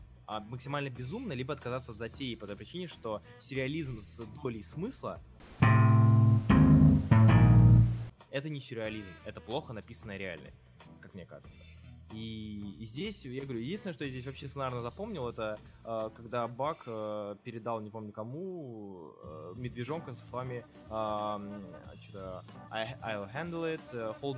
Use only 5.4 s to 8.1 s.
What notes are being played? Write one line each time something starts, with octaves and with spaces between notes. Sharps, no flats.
A2 C3
G1 D#2 G#3 C4
A2
A#1 G#2 D#3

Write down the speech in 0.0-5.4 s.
а, максимально безумно, либо отказаться от затеи по той причине, что сюрреализм с долей смысла